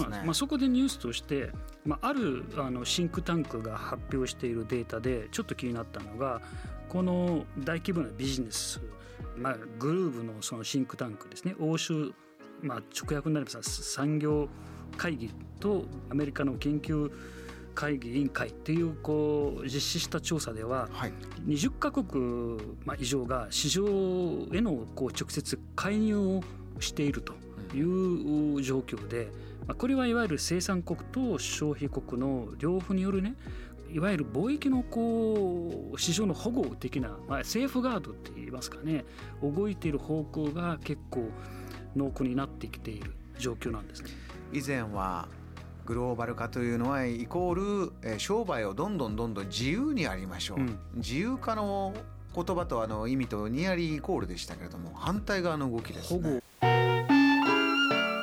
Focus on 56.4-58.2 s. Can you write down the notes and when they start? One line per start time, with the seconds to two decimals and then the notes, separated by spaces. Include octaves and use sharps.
56.63 B2 A#4 F#5
57.10 C#4 A5
57.45 E4 G4 G#4 F6
57.91 F#3 A3 D5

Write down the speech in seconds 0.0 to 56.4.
そうなんです。まあ、そこでニュースとして、まあ、あるあのシンクタンクが発表しているデータでちょっと気になったのがこの大規模なビジネス、まあ、グルーブのそのシンクタンクですね。欧州、まあ、直訳になりますが産業会議とアメリカの研究会議委員会っていうこう実施した調査でははい、20カ国まあ以上が市場 へのこう直接介入をしているという状況で、まあ、これはいわゆる生産国と消費国の両方によるねいわゆる貿易のこう市場の保護的な、まあ、セーフガードって言いますかね動いている方向が結構濃厚になってきている状況なんですね。以前はグローバル化というのはイコール、えー商売をどんどんどんどん自由にやりましょう、うん自由化の言葉とあの意味とニアリーイコールでしたけれども反対側の動きです保ね。